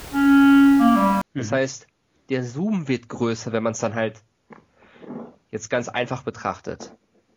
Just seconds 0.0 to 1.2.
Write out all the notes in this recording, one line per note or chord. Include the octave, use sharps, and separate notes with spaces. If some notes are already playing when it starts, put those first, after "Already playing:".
C#4
A#3
G3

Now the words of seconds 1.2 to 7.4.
Das mhm. heißt, der Zoom wird größer, wenn man es dann halt Jetzt ganz einfach betrachtet.